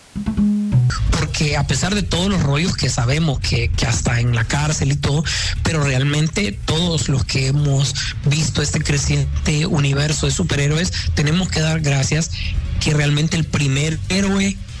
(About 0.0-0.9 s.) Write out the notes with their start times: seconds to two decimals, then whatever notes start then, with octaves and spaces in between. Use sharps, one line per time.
0.16 G#3
0.26 A3
0.37 G#3
0.72 B2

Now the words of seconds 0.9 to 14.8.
porque a pesar de todos los rollos que sabemos que, que hasta en la cárcel y todo, pero realmente todos los que hemos visto este creciente universo de superhéroes, tenemos que dar gracias que realmente el primer héroe